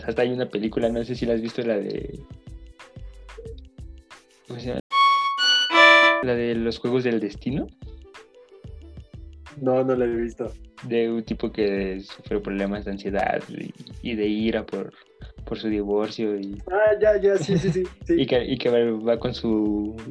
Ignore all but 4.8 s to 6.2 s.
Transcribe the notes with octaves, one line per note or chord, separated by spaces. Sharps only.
C#6
F#6
E4 D5